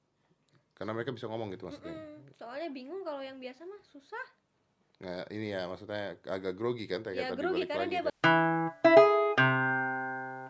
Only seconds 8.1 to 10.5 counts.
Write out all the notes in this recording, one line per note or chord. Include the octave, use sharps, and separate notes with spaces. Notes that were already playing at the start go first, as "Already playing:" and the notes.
E3
E4
G#4
C3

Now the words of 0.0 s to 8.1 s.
Karena mereka bisa ngomong gitu maksudnya. Hmm, soalnya bingung kalau yang biasa mah susah. Nah, ini ya maksudnya agak grogi kan kayak ya tadi grogi karena dia kan.